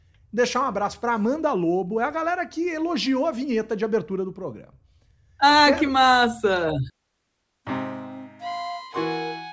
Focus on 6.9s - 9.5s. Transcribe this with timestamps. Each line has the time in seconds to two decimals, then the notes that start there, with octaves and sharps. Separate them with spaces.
7.67 G#2 C3 C4
8.41 F5 B5 C6
8.94 E3 F#4 A#4 F#5 G#5 C6